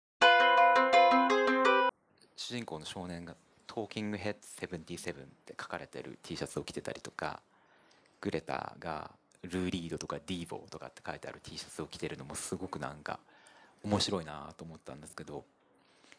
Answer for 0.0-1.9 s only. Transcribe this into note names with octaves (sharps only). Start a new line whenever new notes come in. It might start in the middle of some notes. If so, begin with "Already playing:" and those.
F4 B4
C4
F4
C4
F4 B4
C4
G#4 C5
C4
G4 B4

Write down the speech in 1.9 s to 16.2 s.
主人公の少年が「トーキングヘッド77」って書かれてる T シャツを着てたりとか グレタが「ルーリード」とか「ディーボー」とかって書いてある T シャツを着てるのもすごくなんか 面白いなと思ったんですけど、